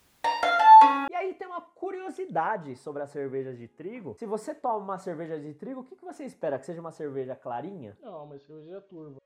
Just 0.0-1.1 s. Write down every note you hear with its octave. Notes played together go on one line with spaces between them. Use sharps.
A#5
F5
A5
C#4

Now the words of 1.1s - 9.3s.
E aí tem uma curiosidade sobre as cervejas de trigo. Se você toma uma cerveja de trigo, o que, que você espera? Que seja uma cerveja clarinha? Não, uma cerveja turva.